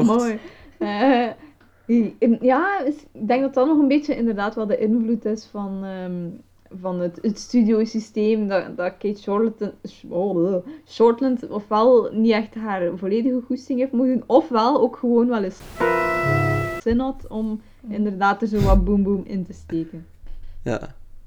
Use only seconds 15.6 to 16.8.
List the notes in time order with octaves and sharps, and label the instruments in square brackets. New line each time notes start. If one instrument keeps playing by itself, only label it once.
[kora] F3 A#4 B4 [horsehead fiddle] E5
[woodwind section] G#2 C#3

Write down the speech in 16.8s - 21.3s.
zin had om inderdaad er zo wat boom boom in te steken. Ja,